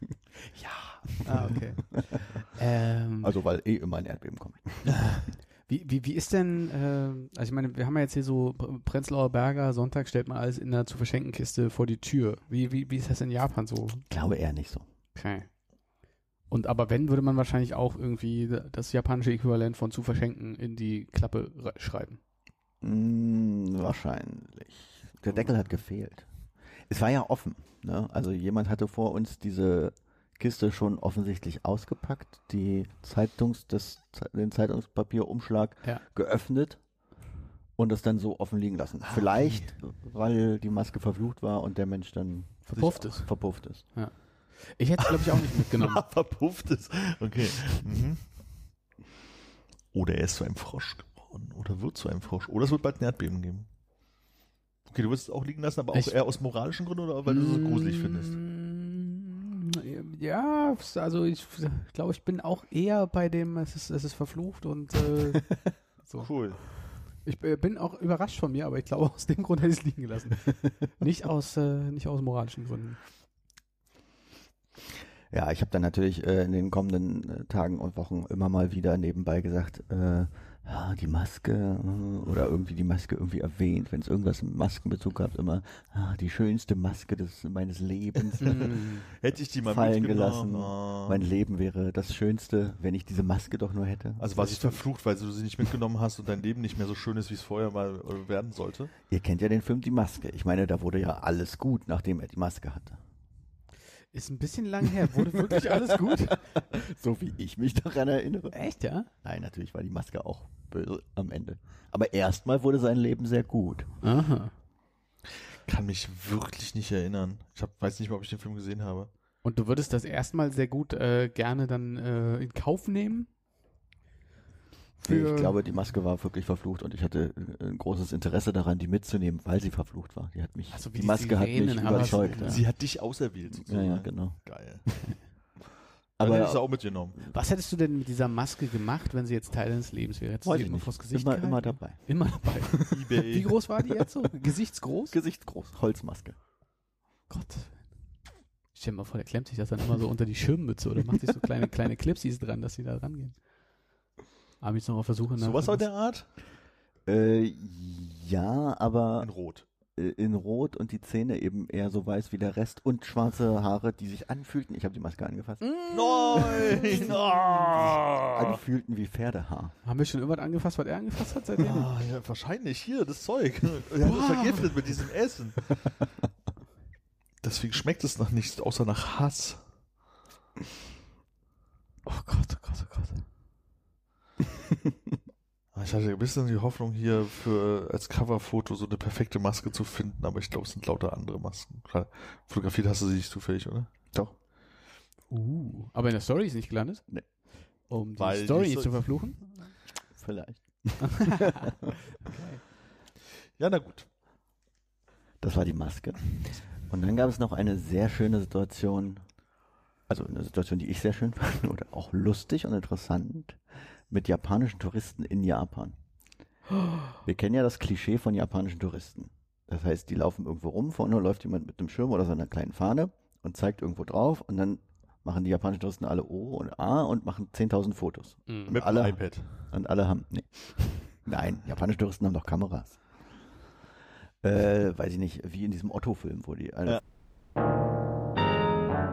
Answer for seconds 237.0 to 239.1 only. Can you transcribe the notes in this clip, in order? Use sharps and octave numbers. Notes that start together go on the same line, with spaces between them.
D2 A#2 D#3
G1 E2 G#3 A4 G5 A#5
F#2 D3 A3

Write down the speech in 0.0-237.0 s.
Ah, okay. ähm, Also weil eh immer ein Erdbeben kommt. Wie, wie, wie ist denn, äh, also ich meine, wir haben ja jetzt hier so Pre- Prenzlauer Berger, Sonntag stellt man alles in der zu verschenken Kiste vor die Tür. Wie, wie, wie ist das in Japan so? Ich glaube eher nicht so. Okay. Und aber wenn, würde man wahrscheinlich auch irgendwie das japanische Äquivalent von zu verschenken in die Klappe re- schreiben. Mm, wahrscheinlich. Der Deckel hat gefehlt. Es war ja offen. Ne? Also jemand hatte vor uns diese Kiste schon offensichtlich ausgepackt, die Zeitungs, das, den Zeitungspapierumschlag Ja. geöffnet und das dann so offen liegen lassen. Vielleicht, weil die Maske verflucht war und der Mensch dann Verpufft ist. verpufft ist. Ich hätte es, glaube ich, auch nicht mitgenommen. verpufft ist. Okay. Mhm. Oder er ist zu einem Frosch geworden. Oder wird zu einem Frosch. Oder es wird bald ein Erdbeben geben. Okay, du wirst es auch liegen lassen, aber auch Ich- eher aus moralischen Gründen oder weil du es so gruselig findest? Ja, also ich glaube, ich bin auch eher bei dem, es ist, es ist verflucht und äh, so. Cool. Ich äh, bin auch überrascht von mir, aber ich glaube, aus dem Grund hätte ich es liegen gelassen. nicht aus, äh, nicht aus moralischen Gründen. Ja, ich habe dann natürlich äh, in den kommenden äh, Tagen und Wochen immer mal wieder nebenbei gesagt, äh, ja, die Maske äh, oder irgendwie die Maske irgendwie erwähnt, wenn es irgendwas mit Maskenbezug gab, immer ah, die schönste Maske des meines Lebens Hätte ich die mal fallen gelassen. Ah. Mein Leben wäre das Schönste, wenn ich diese Maske doch nur hätte. Also war sie verflucht, weil du sie nicht mitgenommen hast und dein Leben nicht mehr so schön ist, wie es vorher mal äh, werden sollte? Ihr kennt ja den Film Die Maske. Ich meine, da wurde ja alles gut, nachdem er die Maske hatte. Ist ein bisschen lang her. Wurde wirklich alles gut? So wie ich mich daran erinnere. Echt, ja? Nein, natürlich war die Maske auch böse am Ende. Aber erstmal wurde sein Leben sehr gut. Aha. Kann mich wirklich nicht erinnern. Ich hab, weiß nicht mal, ob ich den Film gesehen habe. Und du würdest das erstmal sehr gut äh, gerne dann äh, in Kauf nehmen? Nee, ich glaube, die Maske war wirklich verflucht und ich hatte äh, ein großes Interesse daran, die mitzunehmen, weil sie verflucht war. Die hat mich, Also wie die, die Maske hat mich überzeugt. Ja. Sie hat dich auserwählt ja, sozusagen. ja, genau. Geil. Aber- Aber hätte ich sie auch mitgenommen. Was hättest du denn mit dieser Maske gemacht, wenn sie jetzt Teil deines Lebens wäre? Hättest du Weiß die ich immer vors Gesicht Immer, gehalten? immer dabei. Immer dabei. eBay. Wie groß war die jetzt so? Gesichtsgroß? Gesichtsgroß, Holzmaske. Gott. Stell dir mal vor, der klemmt sich das dann immer so unter die Schirmmütze oder macht sich so kleine, kleine Clipsies dran, dass sie da rangehen. Aber ich noch mal versuchen. Sowas war der Art? Äh, ja, aber In Rot. äh, in Rot und die Zähne eben eher so weiß wie der Rest und schwarze Haare, die sich anfühlten. Ich habe die Maske angefasst. Nein! Ah! Anfühlten wie Pferdehaar. Haben wir schon irgendwas angefasst, was er angefasst hat seitdem? Ah, ja, wahrscheinlich. Hier, das Zeug. Er hat es vergiftet mit diesem Essen. Deswegen schmeckt es nach nichts, außer nach Hass. Oh Gott, oh Gott, oh Gott. Ich hatte ein bisschen die Hoffnung hier für als Coverfoto so eine perfekte Maske zu finden, aber ich glaube, es sind lauter andere Masken. Klar, Fotografiert hast du sie nicht zufällig, oder? Doch. Uh, aber in der Story ist nicht gelandet? Nee. Um die Weil die Story Sto- zu verfluchen? Vielleicht. Ja, na gut. Das war die Maske. Und dann gab es noch eine sehr schöne Situation, also eine Situation, die ich sehr schön fand oder auch lustig und interessant mit japanischen Touristen in Japan. Wir kennen ja das Klischee von japanischen Touristen. Das heißt, die laufen irgendwo rum, vorne läuft jemand mit einem Schirm oder so einer kleinen Fahne und zeigt irgendwo drauf und dann machen die japanischen Touristen alle O und A und machen 10.000 Fotos. Mhm. Mit alle- iPad. Und alle haben, nee. Nein, japanische Touristen haben doch Kameras. Äh, weiß ich nicht, wie in diesem Otto-Film, wo die alle Ja.